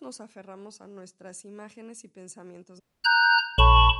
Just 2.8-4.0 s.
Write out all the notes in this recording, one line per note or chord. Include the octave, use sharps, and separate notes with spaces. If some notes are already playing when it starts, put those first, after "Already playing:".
A#5 F#6 G6
A#1 A5 B5 C#6